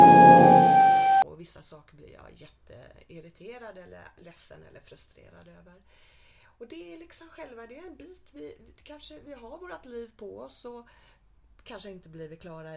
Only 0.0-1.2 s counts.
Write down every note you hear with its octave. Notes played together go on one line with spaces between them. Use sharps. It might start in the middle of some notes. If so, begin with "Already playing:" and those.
Already playing: G1 F2 C#3 F3 A#3 G#5
G5